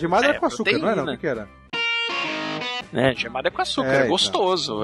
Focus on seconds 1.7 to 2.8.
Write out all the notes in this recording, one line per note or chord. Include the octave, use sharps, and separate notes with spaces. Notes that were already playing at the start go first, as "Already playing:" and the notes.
A#4
F4 C#5
D#3 G#3
B3